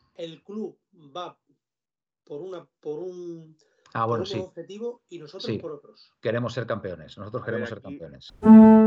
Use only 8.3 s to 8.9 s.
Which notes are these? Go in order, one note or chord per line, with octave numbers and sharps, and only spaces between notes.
A3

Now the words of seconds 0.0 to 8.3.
El club va por una, por un, ah, bueno, objetivo y nosotros por otros. Queremos ser campeones, nosotros queremos ser campeones.